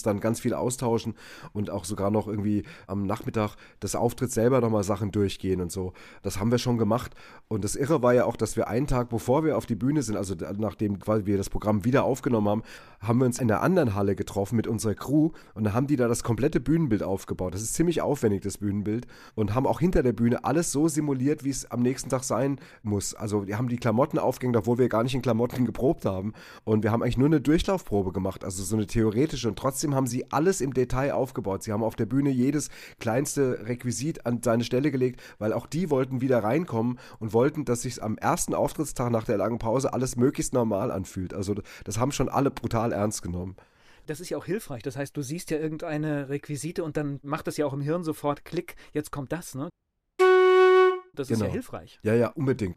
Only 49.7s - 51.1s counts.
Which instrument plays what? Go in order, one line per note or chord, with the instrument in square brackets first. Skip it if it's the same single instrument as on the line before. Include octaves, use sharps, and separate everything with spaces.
[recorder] F#4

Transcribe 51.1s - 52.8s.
Das ist ja Genau. hilfreich. Ja, ja, unbedingt.